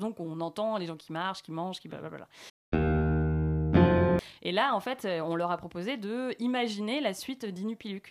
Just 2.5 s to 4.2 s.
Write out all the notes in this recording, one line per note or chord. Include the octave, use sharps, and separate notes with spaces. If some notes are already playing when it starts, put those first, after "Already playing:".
D#2
F1 F#2 C3 F3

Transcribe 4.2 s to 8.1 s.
Et là, en fait, on leur a proposé de imaginer la suite d'Inupiluc.